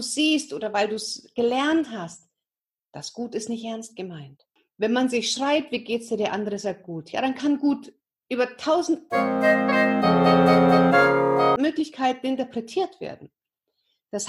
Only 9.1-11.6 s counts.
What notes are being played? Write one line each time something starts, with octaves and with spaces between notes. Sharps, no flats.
A#2 F3 G#3 C4 C#5 F5
C5 D#5
C#5
C5 D#5
F2 C#3 F3 C4 D#5 F#5
D#5 F#5
D#5 F#5
D#5 F#5
C#3 F3 A#3 C#5 F5
D#5 F#5